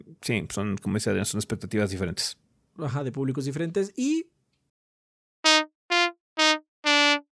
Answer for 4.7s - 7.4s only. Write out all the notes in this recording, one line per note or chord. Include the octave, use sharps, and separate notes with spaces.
D#4
F4
D#4
D4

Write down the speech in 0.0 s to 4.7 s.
sí, son, como decía, son expectativas diferentes. Ajá, de públicos diferentes y